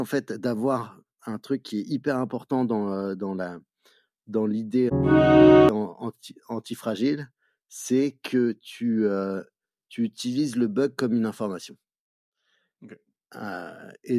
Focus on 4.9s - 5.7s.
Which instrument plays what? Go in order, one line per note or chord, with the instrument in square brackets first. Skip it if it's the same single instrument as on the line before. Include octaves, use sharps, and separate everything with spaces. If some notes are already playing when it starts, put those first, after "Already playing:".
Already playing: [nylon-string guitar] D#2 C#3 F#3
[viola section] D#4 F#4